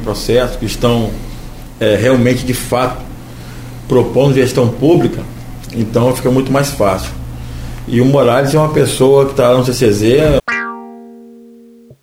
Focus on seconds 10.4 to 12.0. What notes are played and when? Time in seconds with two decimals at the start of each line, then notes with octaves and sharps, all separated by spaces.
10.48 A#3 G4